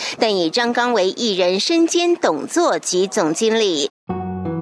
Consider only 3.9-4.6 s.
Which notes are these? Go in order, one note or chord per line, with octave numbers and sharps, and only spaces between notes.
F#2 F#4
E3